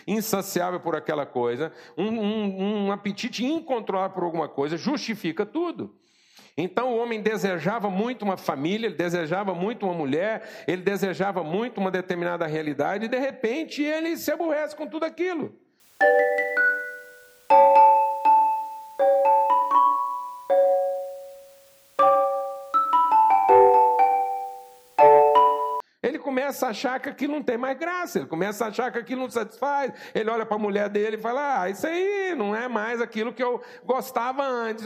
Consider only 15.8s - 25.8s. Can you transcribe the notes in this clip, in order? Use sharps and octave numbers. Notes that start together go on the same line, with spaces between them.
B4 D5 G5 A6
B6
B6
F#6
C#5 G5 A5
A5
A5
C#5 G5
A5
B5
C#6
B5
C#5 F#5
C#5 G5 D6
E6
B5
A5
G5
G4 B4 F#5 A5
A5
G5
A4 D5 F#5 A5
B5